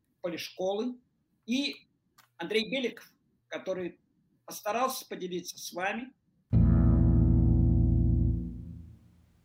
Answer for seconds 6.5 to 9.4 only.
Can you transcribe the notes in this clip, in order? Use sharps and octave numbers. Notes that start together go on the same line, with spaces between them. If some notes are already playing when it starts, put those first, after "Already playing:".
A#1 E2 A2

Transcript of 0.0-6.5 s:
полишколы и Андрей Беликов, который постарался поделиться с вами